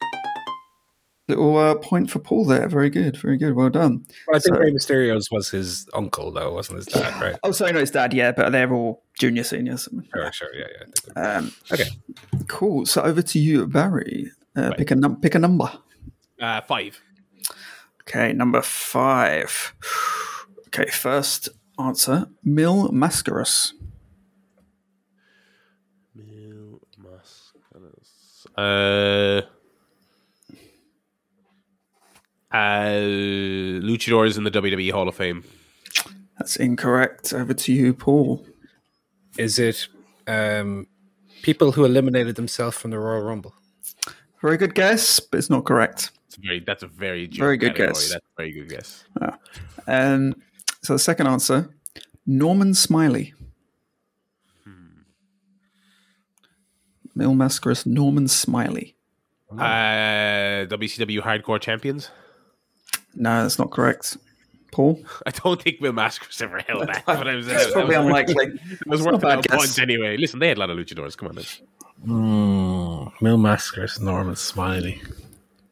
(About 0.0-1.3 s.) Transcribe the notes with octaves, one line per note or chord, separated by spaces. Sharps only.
A#5
G5
G#5
A5
C6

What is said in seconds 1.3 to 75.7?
Little uh, point for Paul there. Very good, very good. Well done. Well, I think So- Rey Mysterio's was his uncle, though, wasn't his dad, right? Oh, sorry, no, it's dad. Yeah, but they're all junior, seniors. Sure, sure, yeah, yeah. Um, Okay. Cool. So over to you, Barry. Uh, Pick a num- pick a number. Uh, five. Okay, number five. Okay, first answer: Mil Mascaras. Mil Mascaras. Uh, uh, Luchadors in the WWE Hall of Fame. That's incorrect. Over to you, Paul. Is it um, people who eliminated themselves from the Royal Rumble? Very good guess, but it's not correct. It's very. That's a very Very good category. guess. That's a very good guess. Um, so the second answer: Norman Smiley. Mil Mascaras, Norman Smiley. Uh, WCW Hardcore Champions. No, that's not correct. Paul. I don't think Mil Mascaras ever held that. But I was, That's probably that was, unlikely. It was worth a bad a guess. point anyway. Listen, they had a lot of luchadors. Come on, then. Mm, Mil Mascaras, Norman Smiley.